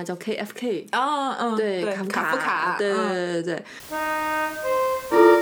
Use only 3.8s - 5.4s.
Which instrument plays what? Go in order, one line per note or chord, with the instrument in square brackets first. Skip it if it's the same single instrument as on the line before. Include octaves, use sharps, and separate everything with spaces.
[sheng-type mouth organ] D#4
C5
[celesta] E4 F4 A4 [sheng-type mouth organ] A#4 D5